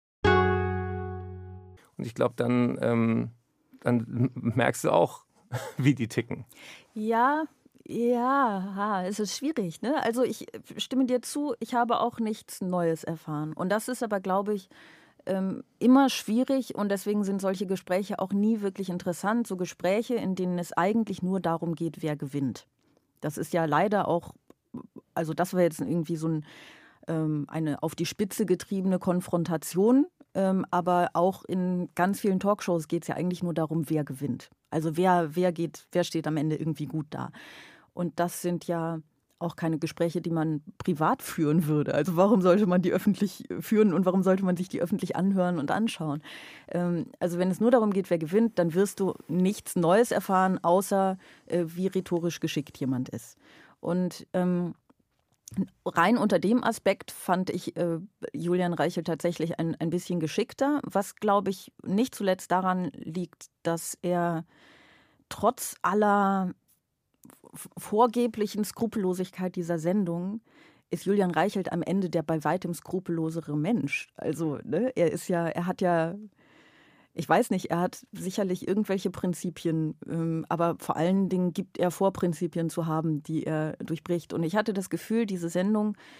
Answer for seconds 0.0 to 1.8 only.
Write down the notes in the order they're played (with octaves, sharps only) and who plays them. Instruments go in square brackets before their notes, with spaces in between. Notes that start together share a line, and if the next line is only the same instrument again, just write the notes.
[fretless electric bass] F#2 [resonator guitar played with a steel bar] F#4 G#4